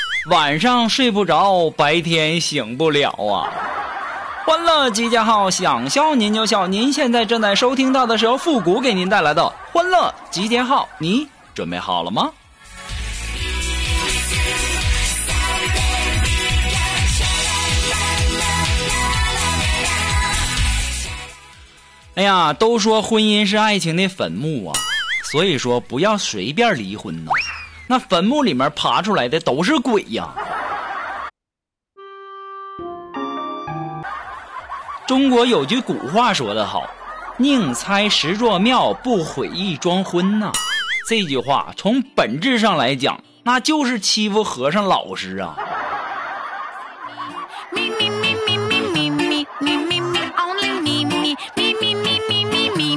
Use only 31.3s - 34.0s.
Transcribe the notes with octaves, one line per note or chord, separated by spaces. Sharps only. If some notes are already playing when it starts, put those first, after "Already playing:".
G4
F4
C#4 G#4 A#5 D6
D#4
D#3 E4 G5 G#5 D6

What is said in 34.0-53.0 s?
中国有句古话说得好：“宁拆十座庙，不毁一桩婚”呐。这句话从本质上来讲，那就是欺负和尚老实啊！